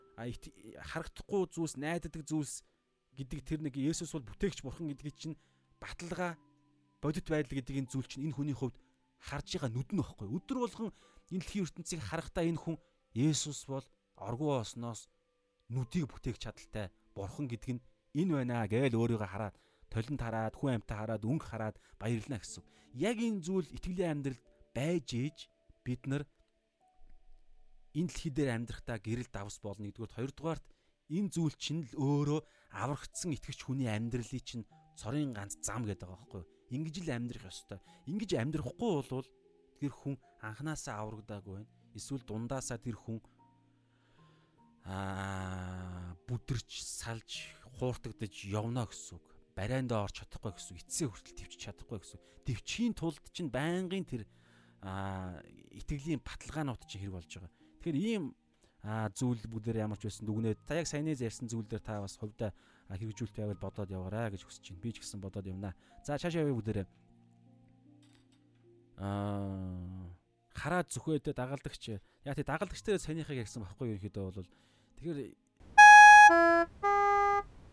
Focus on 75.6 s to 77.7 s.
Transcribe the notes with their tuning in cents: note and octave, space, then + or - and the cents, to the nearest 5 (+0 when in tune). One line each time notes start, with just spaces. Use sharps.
G#5 +10
E4 +40
G#4 -45